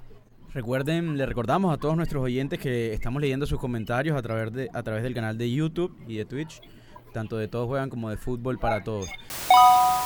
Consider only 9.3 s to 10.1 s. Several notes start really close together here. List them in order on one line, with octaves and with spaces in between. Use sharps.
F#5 B5 D#6